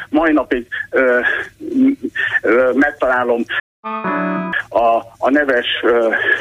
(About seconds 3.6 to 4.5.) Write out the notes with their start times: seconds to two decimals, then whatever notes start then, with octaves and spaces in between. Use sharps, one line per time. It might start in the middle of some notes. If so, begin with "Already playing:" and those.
3.85 A3 D#6
4.04 F#3 D4 E4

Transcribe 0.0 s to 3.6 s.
Mai napig ö, ö, megtalálom